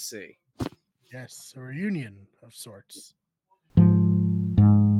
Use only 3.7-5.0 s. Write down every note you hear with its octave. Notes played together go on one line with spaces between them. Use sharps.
G#2 F3
G#2